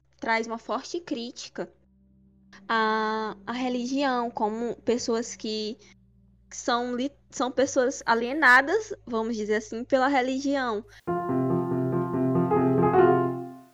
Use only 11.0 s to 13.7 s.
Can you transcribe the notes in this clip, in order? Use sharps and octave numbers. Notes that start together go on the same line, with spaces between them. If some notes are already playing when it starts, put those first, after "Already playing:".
F3 F4
C3
F3
C3
F3
C3
F3
G#4
C3
F3 G#4
F#4
C3 F4